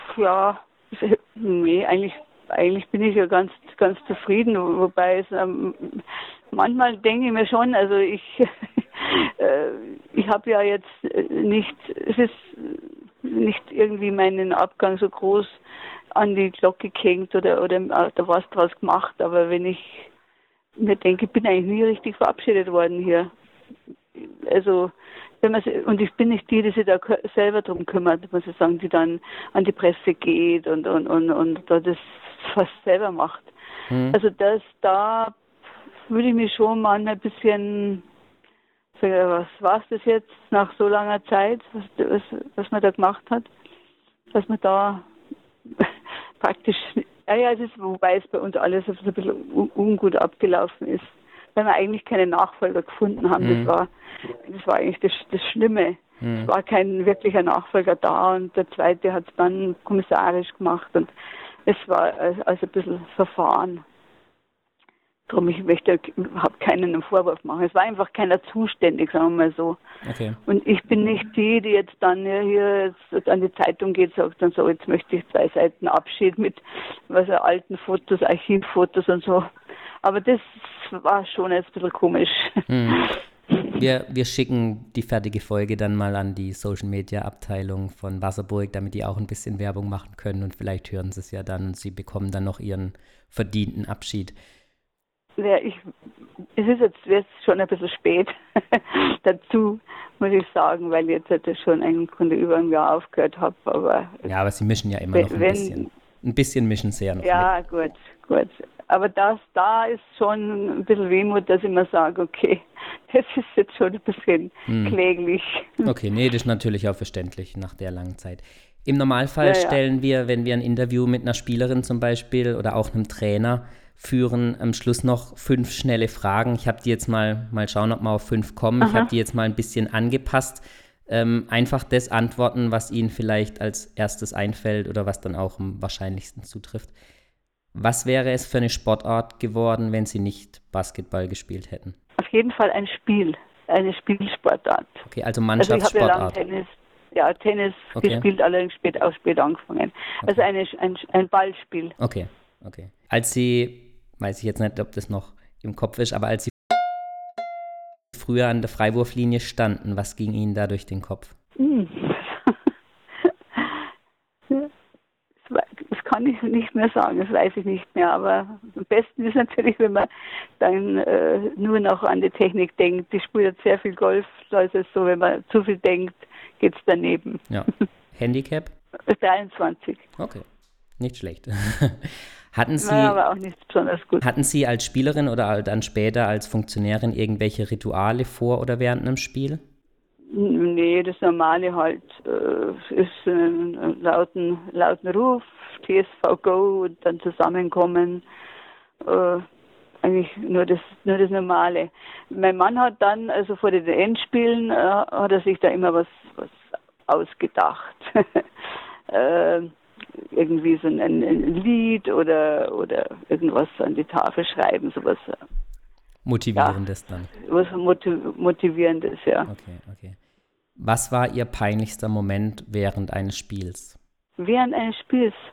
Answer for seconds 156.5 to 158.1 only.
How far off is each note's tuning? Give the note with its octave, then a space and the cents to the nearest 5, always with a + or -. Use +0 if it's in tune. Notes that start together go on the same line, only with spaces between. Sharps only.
F5 +30
F5 -20